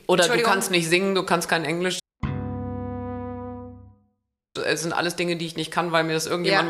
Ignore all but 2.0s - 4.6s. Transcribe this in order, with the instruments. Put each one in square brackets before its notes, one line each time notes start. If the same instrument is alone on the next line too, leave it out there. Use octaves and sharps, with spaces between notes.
[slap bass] C#2 G2 A#2 [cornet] B3